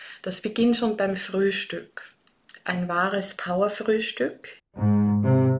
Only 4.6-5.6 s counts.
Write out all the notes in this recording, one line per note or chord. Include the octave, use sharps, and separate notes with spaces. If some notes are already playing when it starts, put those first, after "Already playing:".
G#2
C3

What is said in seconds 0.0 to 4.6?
Das beginnt schon beim Frühstück. Ein wahres Powerfrühstück.